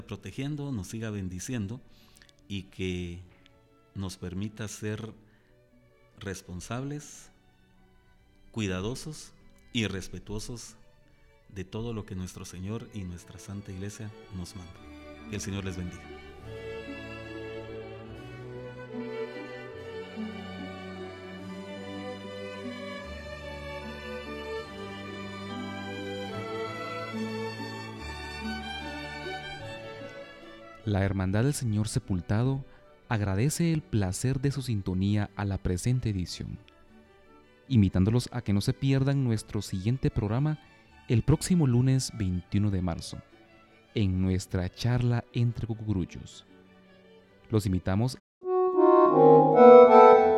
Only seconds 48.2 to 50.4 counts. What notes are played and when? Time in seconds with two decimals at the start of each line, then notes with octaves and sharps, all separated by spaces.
48.44 F#4
48.74 D#4 F4 F#4
49.09 D#3 C4 C#4
49.54 A#3 B3 B4 E5 F#5
49.88 A4 B4 E5 F#5 G5 A5
50.18 E2